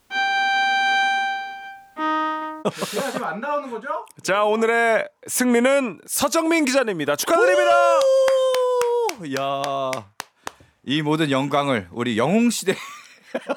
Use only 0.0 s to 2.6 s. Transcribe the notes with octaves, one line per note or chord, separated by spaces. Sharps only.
G5
D#4